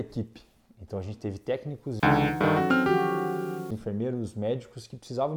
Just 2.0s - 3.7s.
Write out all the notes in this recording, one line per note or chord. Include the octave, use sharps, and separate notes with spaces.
C#2 D3 E3 D#4 F#5
G2 D#3 A4
F#3 C#4 F#4
C4 F6
D#3 F3 F#4 G4